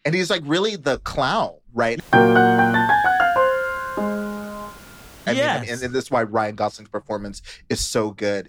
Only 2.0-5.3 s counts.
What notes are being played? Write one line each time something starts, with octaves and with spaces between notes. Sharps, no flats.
A#2 F#3 A#3 G5 G6
F#5 F#6
G5 G6
A5 A6
G#5 G#6
F#5 F#6
F5 F6
C5 C6
G#3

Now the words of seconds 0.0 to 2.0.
And he's like really the clown, right?